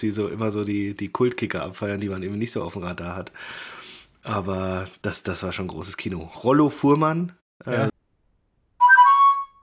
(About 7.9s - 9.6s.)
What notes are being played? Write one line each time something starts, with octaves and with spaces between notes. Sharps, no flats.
B5
G6
B5
C#6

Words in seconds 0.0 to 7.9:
sie so immer so die, die Kultkicker abfeiern, die man eben nicht so auf dem Radar hat. Aber das, das war schon großes Kino. Rollo Fuhrmann äh, Ja.